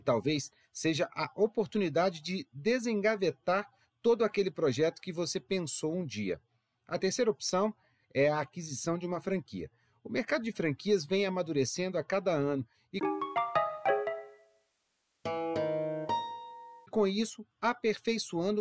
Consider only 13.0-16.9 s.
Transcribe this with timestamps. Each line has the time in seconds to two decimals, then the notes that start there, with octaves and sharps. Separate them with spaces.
13.01 D#4 G4 G#5
13.22 C#6
13.36 F5 A#5 D6
13.55 D#5 E5 G#5 D#6
13.86 G#4 C#5 E5 G5
14.07 E5
15.25 E3
15.56 D#3
16.09 A#5